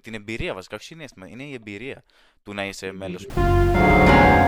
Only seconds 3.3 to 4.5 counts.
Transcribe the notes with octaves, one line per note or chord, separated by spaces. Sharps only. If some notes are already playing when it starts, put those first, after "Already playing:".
F#1 F4
D2 G#2 F#3 D#4 F5
G#1 F2
C3 B3 C#4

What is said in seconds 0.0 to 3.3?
Την εμπειρία βασικά, όχι συνέστημα. Είναι η εμπειρία του να είσαι Η μέλος εμπειρία.